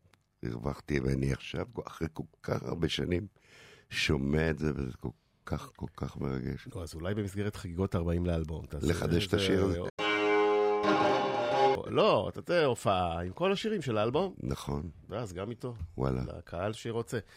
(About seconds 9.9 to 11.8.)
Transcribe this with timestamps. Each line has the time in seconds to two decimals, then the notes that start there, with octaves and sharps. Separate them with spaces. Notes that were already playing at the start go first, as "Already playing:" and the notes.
9.99 G#2 G#3
10.83 G2 G3
10.92 C3
11.00 A#2
11.09 C3
11.34 A#2
11.51 C3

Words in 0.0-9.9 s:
הרווחתי, ואני עכשיו, אחרי כל כך הרבה שנים, שומע את זה, וזה כל כך, כל כך מרגש. נו, אז אולי במסגרת חגיגות 40 לאלבום. לחדש את השיר הזה?